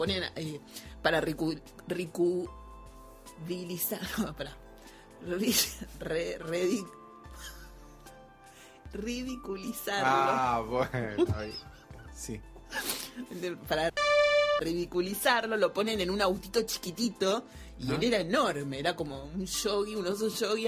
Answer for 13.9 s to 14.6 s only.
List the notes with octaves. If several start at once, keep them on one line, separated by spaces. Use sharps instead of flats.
D5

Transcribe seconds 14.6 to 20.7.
ridiculizarlo, lo ponen en un autito chiquitito y Ah. él era enorme. Era como un yogi, un oso yogi